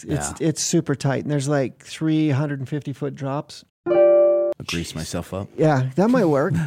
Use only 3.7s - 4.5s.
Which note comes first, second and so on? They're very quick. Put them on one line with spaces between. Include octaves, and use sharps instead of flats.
F4 D5 G4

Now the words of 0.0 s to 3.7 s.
It's Yeah. it's super tight, and there's like 350 foot drops.